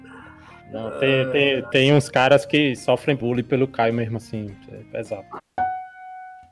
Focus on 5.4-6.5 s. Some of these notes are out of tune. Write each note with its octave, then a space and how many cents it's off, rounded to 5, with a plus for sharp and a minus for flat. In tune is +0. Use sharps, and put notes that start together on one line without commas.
F#5 +5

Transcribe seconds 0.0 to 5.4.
Não, tem, tem, tem uns caras que sofrem bullying pelo Caio mesmo, assim. É pesado.